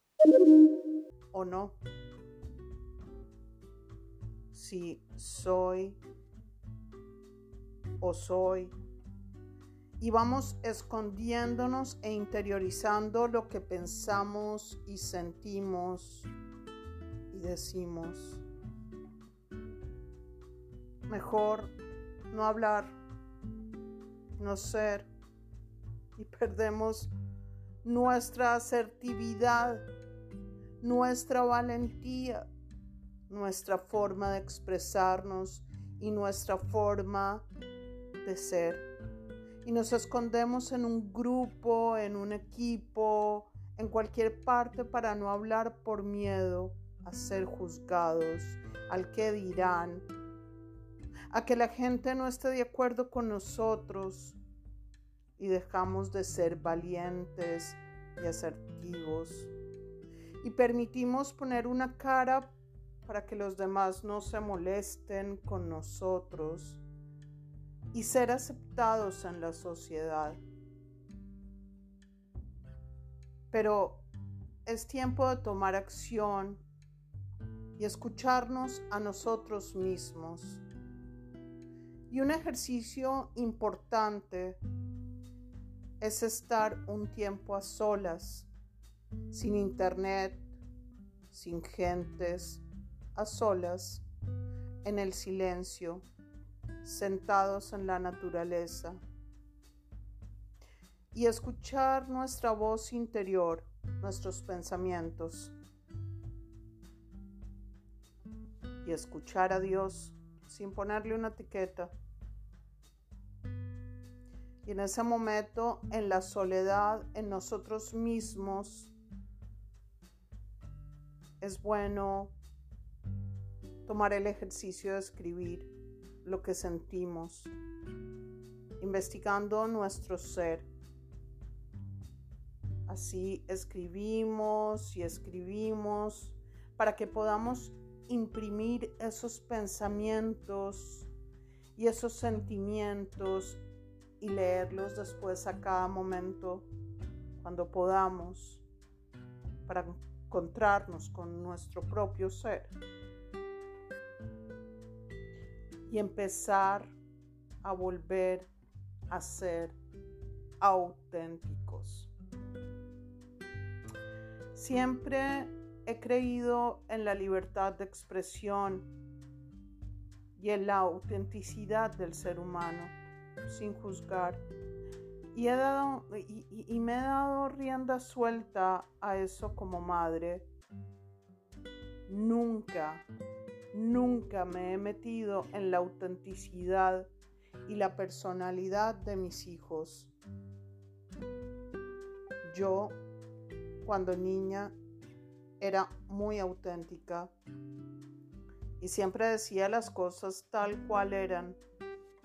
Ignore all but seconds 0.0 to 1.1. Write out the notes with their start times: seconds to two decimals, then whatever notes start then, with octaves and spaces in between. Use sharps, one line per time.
0.20 D#5
0.26 D#4
0.33 C5
0.39 F#4
0.45 D#4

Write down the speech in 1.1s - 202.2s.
o no, si soy o soy. Y vamos escondiéndonos e interiorizando lo que pensamos y sentimos y decimos. Mejor no hablar, no ser y perdemos nuestra asertividad, nuestra valentía, nuestra forma de expresarnos y nuestra forma de ser. Y nos escondemos en un grupo, en un equipo, en cualquier parte para no hablar por miedo a ser juzgados, al que dirán, a que la gente no esté de acuerdo con nosotros, y dejamos de ser valientes y asertivos y permitimos poner una cara para que los demás no se molesten con nosotros y ser aceptados en la sociedad. Pero es tiempo de tomar acción y escucharnos a nosotros mismos. Y un ejercicio importante es estar un tiempo a solas, sin internet, sin gentes, a solas, en el silencio, sentados en la naturaleza. Y escuchar nuestra voz interior, nuestros pensamientos. Y escuchar a Dios sin ponerle una etiqueta y en ese momento, en la soledad, en nosotros mismos, es bueno tomar el ejercicio de escribir lo que sentimos, investigando nuestro ser. Así escribimos y escribimos para que podamos imprimir esos pensamientos y esos sentimientos y leerlos después a cada momento cuando podamos para encontrarnos con nuestro propio ser y empezar a volver a ser auténticos. Siempre he creído en la libertad de expresión y en la autenticidad del ser humano sin juzgar. Y, dado, y, me he dado rienda suelta a eso como madre. Nunca, nunca me he metido en la autenticidad y la personalidad de mis hijos. Yo, cuando niña, era muy auténtica y siempre decía las cosas tal cual eran